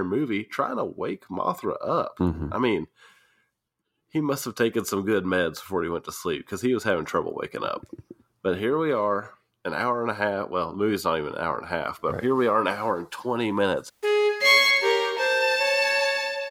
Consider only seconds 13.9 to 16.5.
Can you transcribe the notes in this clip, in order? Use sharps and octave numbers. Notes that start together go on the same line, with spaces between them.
G#4
C#5 C#6 C7
G4 A#4
C5 A5
C#5